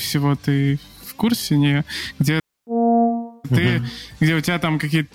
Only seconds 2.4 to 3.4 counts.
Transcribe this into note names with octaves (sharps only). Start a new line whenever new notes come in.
A#3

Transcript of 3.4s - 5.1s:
ты, где у тебя там какие-то